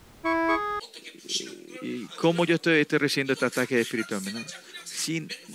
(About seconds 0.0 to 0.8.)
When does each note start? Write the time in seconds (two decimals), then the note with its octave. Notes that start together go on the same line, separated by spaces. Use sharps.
0.24 E4 C#6
0.48 G#4 C#6